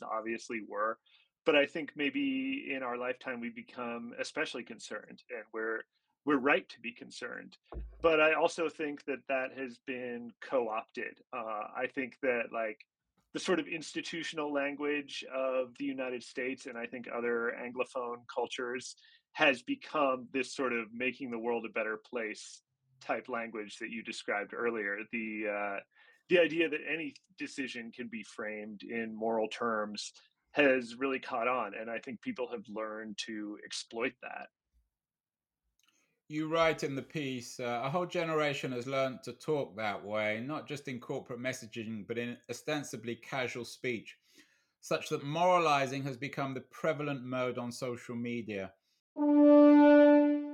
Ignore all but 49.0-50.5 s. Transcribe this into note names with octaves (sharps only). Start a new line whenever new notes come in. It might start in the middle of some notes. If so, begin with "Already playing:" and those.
D4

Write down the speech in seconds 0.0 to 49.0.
obviously were. But I think maybe in our lifetime we become especially concerned, and we're we're right to be concerned. But I also think that that has been co-opted. Uh, I think that like the sort of institutional language of the United States and I think other Anglophone cultures has become this sort of making the world a better place type language that you described earlier. The uh, the idea that any decision can be framed in moral terms has really caught on, and I think people have learned to exploit that you write in the piece uh, a whole generation has learned to talk that way, not just in corporate messaging, but in ostensibly casual speech, such that moralizing has become the prevalent mode on social media.